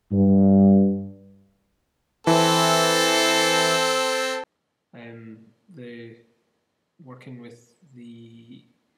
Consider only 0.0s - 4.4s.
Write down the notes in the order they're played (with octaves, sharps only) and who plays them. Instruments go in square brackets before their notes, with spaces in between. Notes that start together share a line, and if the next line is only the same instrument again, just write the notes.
[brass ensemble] G2
[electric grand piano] E3 [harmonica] C4 A4